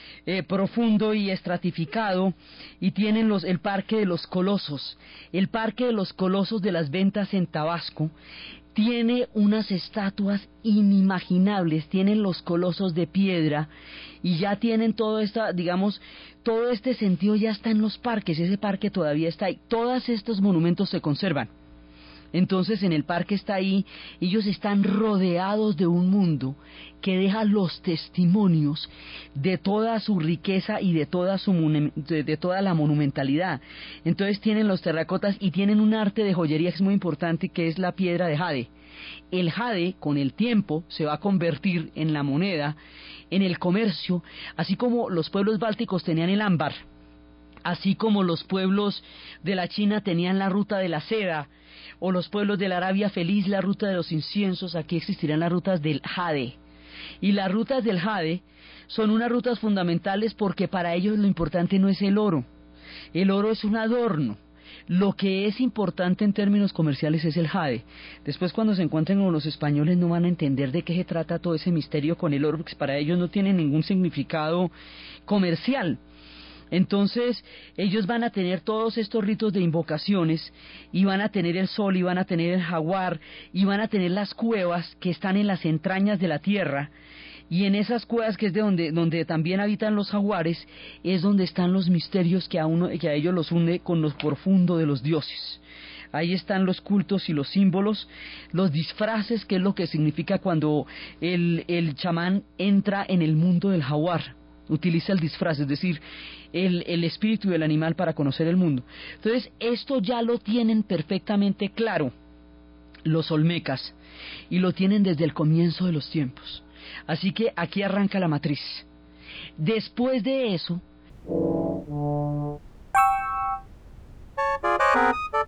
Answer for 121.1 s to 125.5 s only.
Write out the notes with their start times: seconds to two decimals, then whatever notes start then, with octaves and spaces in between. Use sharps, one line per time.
121.28 F#2 A#2 D3 E3
121.88 D3
122.95 G5 C#6 E6
124.38 C#5 A5
124.64 F4 G#4 D5
124.80 C5 C#5 D#5 G#5 D6 F#6
124.95 B3 C4 G#4 A#4 B4
125.12 D#6
125.33 A4 D5